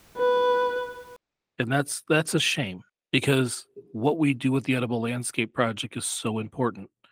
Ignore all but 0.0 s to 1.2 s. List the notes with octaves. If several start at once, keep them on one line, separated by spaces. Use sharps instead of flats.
B4